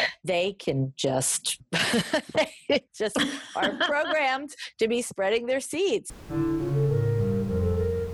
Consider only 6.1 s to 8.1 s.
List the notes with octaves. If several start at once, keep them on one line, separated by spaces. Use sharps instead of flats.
D3 E4
C#3 F4
A4
A2 A#4
G2
F2 A#4
A4
A#4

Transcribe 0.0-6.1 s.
they can just they just are programmed to be spreading their seeds.